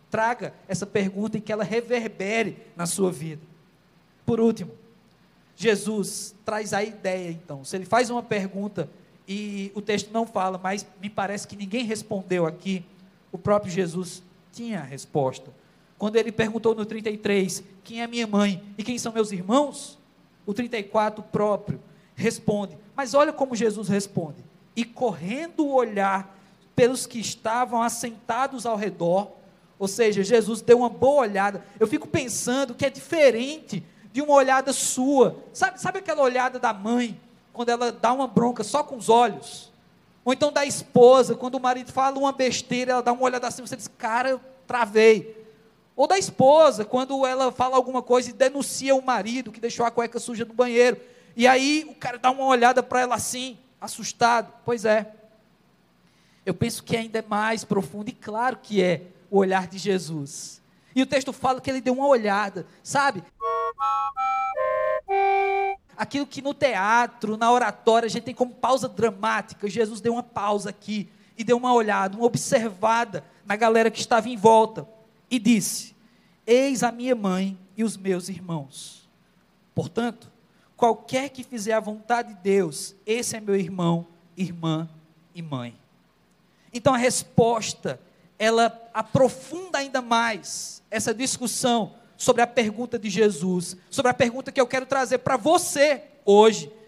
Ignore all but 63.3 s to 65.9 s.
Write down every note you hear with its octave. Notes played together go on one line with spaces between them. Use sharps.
A#4 E5 C#6
G#5 C#6 E6
G5 E6
C5 D5 D#5
G4 F#5 G5